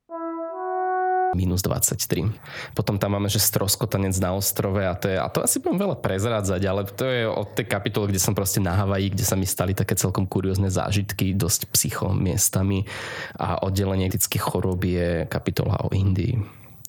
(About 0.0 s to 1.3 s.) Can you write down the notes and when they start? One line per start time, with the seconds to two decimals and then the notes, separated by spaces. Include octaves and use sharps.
0.11 E4
0.50 F#4